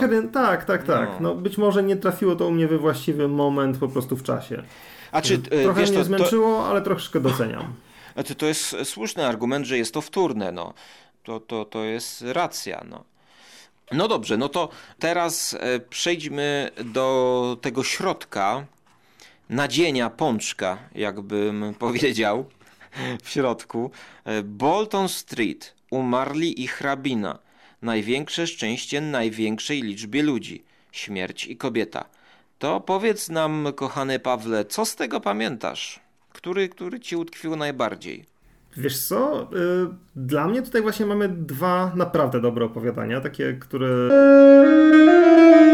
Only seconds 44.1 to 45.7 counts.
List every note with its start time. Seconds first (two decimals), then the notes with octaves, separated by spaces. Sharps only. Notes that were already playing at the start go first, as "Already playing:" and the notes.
Already playing: C#4
44.63 D#4
44.92 D#4
45.07 F4
45.22 E4
45.37 E4
45.52 D#4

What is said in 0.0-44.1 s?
Henry, tak, tak, tak. No. no. być może nie trafiło to u mnie we właściwy moment po prostu w czasie. A czy, e, Trochę wiesz, mnie to, zmęczyło, to... ale troszkę doceniam. Znaczy, to jest słuszny argument, że jest to wtórne. No. To, to, to jest racja. No. No dobrze, no to teraz e, przejdźmy do tego środka, nadzienia pączka, jakbym powiedział, w środku. E, Bolton Street, umarli i hrabina. Największe szczęście największej liczbie ludzi. Śmierć i kobieta. To powiedz nam, kochany Pawle, co z tego pamiętasz? Który, który ci utkwił najbardziej? Wiesz co? Y, dla mnie tutaj właśnie mamy dwa naprawdę dobre opowiadania, takie, które